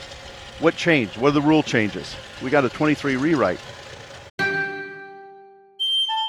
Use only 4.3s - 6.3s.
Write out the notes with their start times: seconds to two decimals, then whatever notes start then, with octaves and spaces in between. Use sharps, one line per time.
4.39 G4
5.80 G7
6.09 A5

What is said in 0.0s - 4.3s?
what changed? What are the rule changes? We got a 23 rewrite.